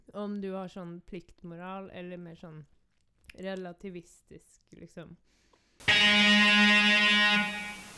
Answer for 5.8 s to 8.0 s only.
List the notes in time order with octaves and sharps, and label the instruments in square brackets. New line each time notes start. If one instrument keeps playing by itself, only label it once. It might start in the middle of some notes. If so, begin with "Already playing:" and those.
[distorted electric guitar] G#3 G#5